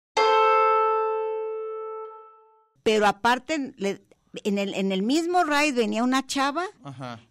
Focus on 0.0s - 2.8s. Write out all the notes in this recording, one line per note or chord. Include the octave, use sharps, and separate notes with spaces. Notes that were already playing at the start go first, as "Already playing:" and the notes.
A4 C5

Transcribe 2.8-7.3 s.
Pero aparte, le- en, el, en el mismo ride venía una chava Ajá.